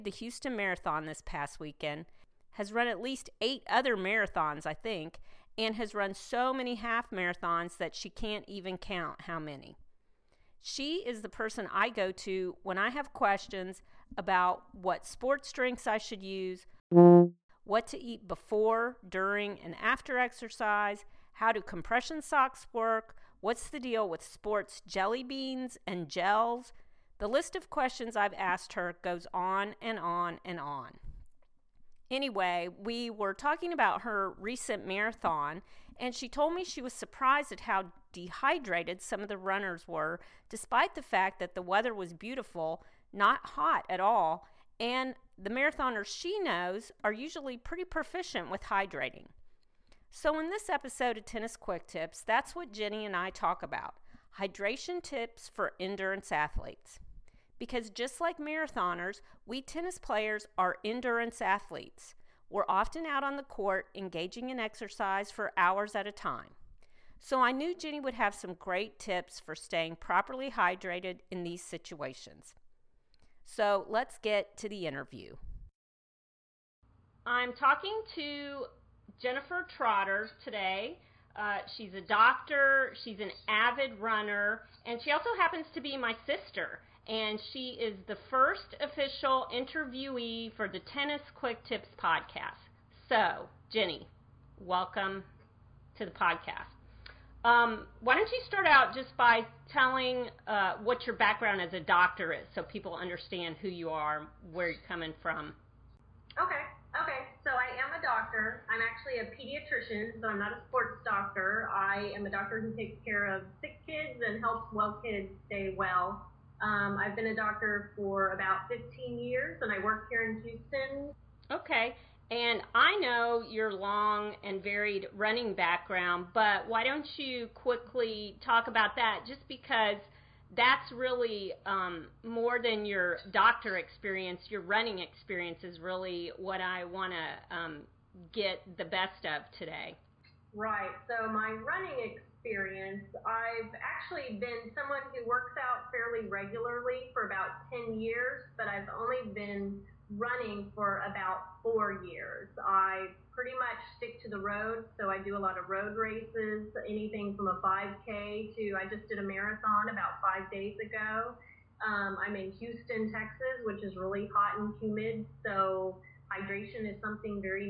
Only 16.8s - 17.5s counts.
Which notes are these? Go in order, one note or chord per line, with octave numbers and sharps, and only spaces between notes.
F3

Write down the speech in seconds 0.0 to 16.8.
the Houston Marathon this past weekend, has run at least eight other marathons, I think, and has run so many half marathons that she can't even count how many. She is the person I go to when I have questions about what sports drinks I should use,